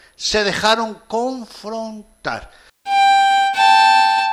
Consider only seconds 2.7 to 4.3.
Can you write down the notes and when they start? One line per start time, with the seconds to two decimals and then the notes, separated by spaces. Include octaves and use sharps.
2.88 G5
3.55 G5 A5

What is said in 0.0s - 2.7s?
se dejaron confrontar.